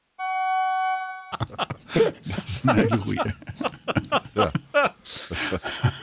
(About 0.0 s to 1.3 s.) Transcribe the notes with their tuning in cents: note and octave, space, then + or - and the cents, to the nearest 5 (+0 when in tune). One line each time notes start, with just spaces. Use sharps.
F#5 +25 C#6 +25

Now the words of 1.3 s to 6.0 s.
Een hele goeie. Ja.